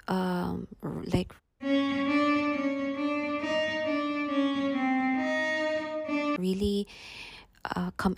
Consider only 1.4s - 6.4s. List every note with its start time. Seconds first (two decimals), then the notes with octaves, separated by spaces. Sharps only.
1.63 C#4
2.08 D4
2.52 C#4
2.96 D4
3.40 D#4
3.84 D4
4.29 C#4
4.73 C4
5.17 D#4
6.06 D4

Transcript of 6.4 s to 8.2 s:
really uh, come